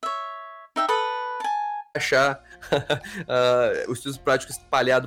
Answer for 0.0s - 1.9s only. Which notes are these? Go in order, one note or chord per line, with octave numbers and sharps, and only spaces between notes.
C#5 E5
D#4 E5 G5
A4 B4 B5 D#6
G#5 A5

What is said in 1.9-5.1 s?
achar uh, o Estoicismo Prático espalhado